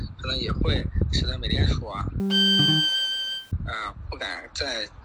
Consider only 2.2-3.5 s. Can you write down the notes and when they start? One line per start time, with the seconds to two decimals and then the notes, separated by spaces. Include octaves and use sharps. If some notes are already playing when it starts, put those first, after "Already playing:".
Already playing: G3
2.31 G6
2.59 D3
2.68 D#3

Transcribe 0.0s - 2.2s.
可能也会使得美联储啊